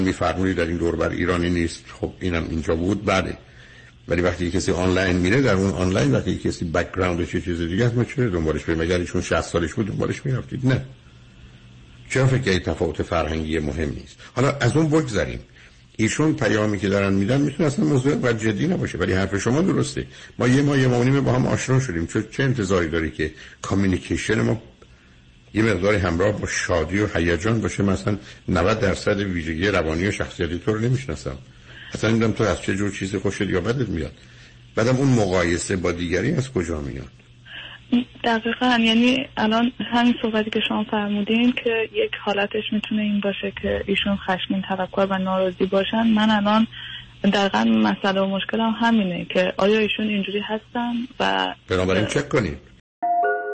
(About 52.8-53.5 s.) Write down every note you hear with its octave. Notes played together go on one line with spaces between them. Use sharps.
E4 F5
G#4 C5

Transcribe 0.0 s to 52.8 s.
میفرمایید در این دور بر ایرانی نیست خب اینم اینجا بود بله. ولی وقتی کسی آنلاین میره در اون آنلاین وقتی کسی background چه چیز دیگه است ما چرا دنبالش بریم؟ اگر ایشون 60 سالش بود دنبالش می‌رفتید. نه. چرا فکر تفاوت فرهنگی مهم نیست. حالا از اون بگذاریم ایشون پیامی که دارن میدن می‌تونه اصلا موضوع و جدی نباشه ولی حرف شما درسته. ما یه ما یه مونیم با هم آشنا شدیم. چه چه انتظاری داری که communication ما یه مقداری همراه با شادی و هیجان باشه؟ مثلا 90 درصد ویژگی روانی و شخصیتی تو رو نمی‌شناسم. اصلا نمی‌دونم تو از چه جور چیزی خوشت یا بدت میاد. بعدم اون مقایسه با دیگری از کجا میاد؟ دقیقا یعنی الان همین صحبتی که شما فرمودین که یک حالتش می‌تونه این باشه که ایشون خشمین توکر و ناراضی باشن. من الان دقیقا مسئله و مشکلم همینه که آیا ایشون اینجوری هستن و بنابراین چک کنید.